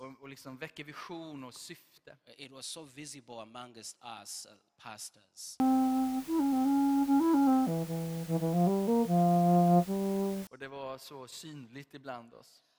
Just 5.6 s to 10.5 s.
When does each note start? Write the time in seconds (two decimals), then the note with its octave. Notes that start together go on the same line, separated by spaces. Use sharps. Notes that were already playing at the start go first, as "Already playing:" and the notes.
Already playing: C4
6.27 E4
6.39 C#4
6.52 C4
6.65 C#4
7.06 C#4
7.20 E4
7.33 C#4
7.47 C4
7.66 E3
7.86 E3
8.26 E3
8.40 E3
8.53 F3
8.66 G3
8.87 A#3
9.07 F3
9.86 G3